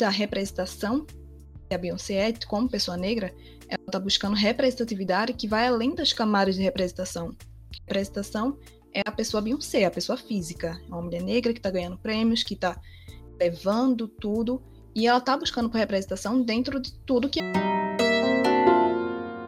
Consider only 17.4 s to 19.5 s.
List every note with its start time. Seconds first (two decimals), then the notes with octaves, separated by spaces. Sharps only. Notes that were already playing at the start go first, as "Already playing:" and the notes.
Already playing: F#3 E5
17.54 G3 D#4
17.99 A#3 E5
18.22 C4
18.44 D4 F#4
18.67 F4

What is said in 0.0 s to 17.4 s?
da representação que a Beyoncé é como pessoa negra, ela tá buscando representatividade que vai além das camadas de representação. Representação é a pessoa Beyoncé, a pessoa física, é uma mulher negra que tá ganhando prêmios, que tá levando tudo e ela tá buscando por representação dentro de tudo que